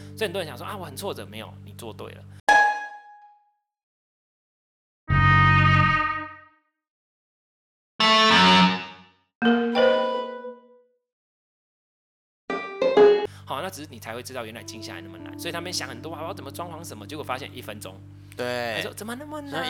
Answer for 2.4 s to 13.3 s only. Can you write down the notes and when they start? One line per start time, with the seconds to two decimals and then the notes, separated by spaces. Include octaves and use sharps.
2.49 G#5
5.10 F#1 D#4
8.00 A3
8.31 F#2
9.42 A#3 A#4
9.75 B4 C5 D#5 G5
12.50 G4
12.82 C5
12.97 F#4 G#4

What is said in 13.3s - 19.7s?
好，那只是你才会知道原来静下来那么难。所以他们想很多啊，我要怎么装潢什么，结果发现一分钟。对，说怎么那么难？